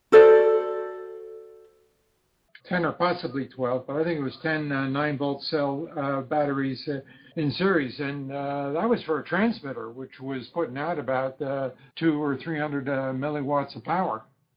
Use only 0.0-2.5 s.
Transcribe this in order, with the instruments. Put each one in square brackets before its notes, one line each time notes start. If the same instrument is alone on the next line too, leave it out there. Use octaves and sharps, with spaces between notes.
[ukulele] F#4 A4 C5 D5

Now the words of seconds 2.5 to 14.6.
10 or possibly 12, but I think it was 10 uh, 9 volt cell uh, batteries in series, and that was for a transmitter, which was putting out about two or 300 milliwatts of power.